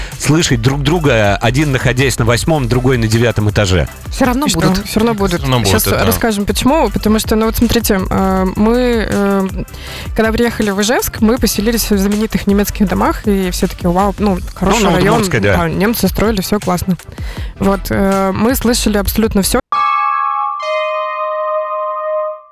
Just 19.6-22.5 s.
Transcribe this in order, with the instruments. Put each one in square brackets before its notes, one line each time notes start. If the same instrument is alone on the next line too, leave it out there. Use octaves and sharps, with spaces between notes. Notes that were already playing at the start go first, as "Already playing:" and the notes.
[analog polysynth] G#5 C#6 E6 [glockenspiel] D6
[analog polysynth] D#5 C6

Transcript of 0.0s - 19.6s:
слышать друг друга, один находясь на восьмом, другой на девятом этаже. Все равно что? будут. Все равно будут. Всё равно будут, Сейчас это- расскажем, почему. Потому что, ну вот смотрите, э, мы, э, когда приехали в Ижевск, мы поселились в знаменитых немецких домах, и все таки вау, ну, хороший Ну, на район. Да. немцы строили, все классно. Вот, э, мы слышали абсолютно все.